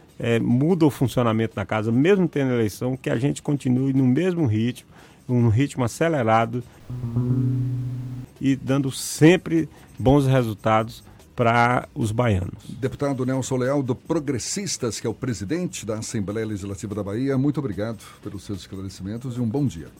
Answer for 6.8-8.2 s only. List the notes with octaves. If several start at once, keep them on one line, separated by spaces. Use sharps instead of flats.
B2
A#2
B2
C#3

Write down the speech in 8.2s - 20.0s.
e dando sempre bons resultados para os baianos. Deputado Nelson Leal, do Progressistas, que é o presidente da Assembleia Legislativa da Bahia, muito obrigado pelos seus esclarecimentos e um bom dia.